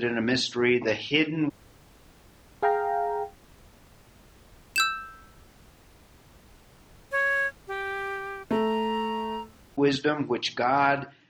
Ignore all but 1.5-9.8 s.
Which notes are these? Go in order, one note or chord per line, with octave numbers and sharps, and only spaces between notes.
G#4 F5 G5 A#5
E6 G6 E7
C#5
G4
A3 A#5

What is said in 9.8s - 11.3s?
wisdom which God